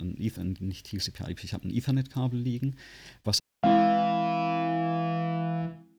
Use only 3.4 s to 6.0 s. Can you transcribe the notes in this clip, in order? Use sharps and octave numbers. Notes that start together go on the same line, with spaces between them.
E3 G#3 C4 E4 F5